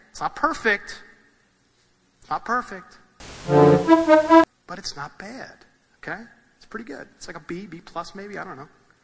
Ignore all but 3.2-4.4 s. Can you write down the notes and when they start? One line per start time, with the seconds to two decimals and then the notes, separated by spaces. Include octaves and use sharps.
3.46 F#2 D3 F3
3.87 E4
4.08 D#4
4.28 E4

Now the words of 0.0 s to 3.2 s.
It's not perfect. It's not perfect,